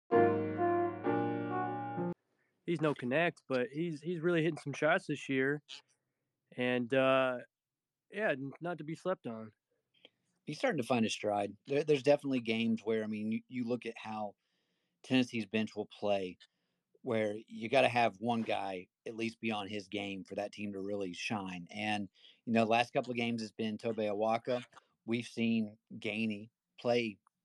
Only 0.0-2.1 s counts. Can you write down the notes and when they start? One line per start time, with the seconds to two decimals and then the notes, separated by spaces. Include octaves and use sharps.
0.11 G#2 D#3 F#3 A#3 F4
0.58 F4
1.04 A#2 F#3 D4
1.50 F#4
1.97 F3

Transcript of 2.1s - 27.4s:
he's no Knecht, but he's he's really hitting some shots this year, and uh, yeah, not to be slept on. He's starting to find his stride. There, there's definitely games where, I mean, you, you look at how Tennessee's bench will play, where you got to have one guy at least be on his game for that team to really shine. And, you know, last couple of games has been Tobe Awaka. We've seen Gainey play